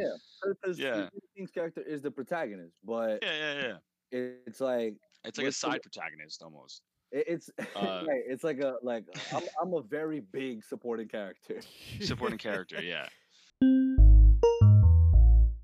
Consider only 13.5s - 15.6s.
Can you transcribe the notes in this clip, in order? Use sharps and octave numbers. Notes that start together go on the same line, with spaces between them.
C4
G#1
A#4
G#2
E2
A1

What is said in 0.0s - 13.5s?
yeah, because Yeah. King's character is the protagonist, but yeah, yeah, yeah. it's like It's like a What's the- side protagonist almost. it- it's Uh, right, it's like a like I'm, I'm a very big supporting character. supporting character yeah